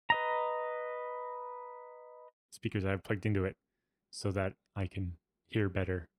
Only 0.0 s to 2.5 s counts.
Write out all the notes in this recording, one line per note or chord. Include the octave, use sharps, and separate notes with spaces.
B4 D#5 A#5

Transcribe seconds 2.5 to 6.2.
speakers I have plugged into it so that I can hear better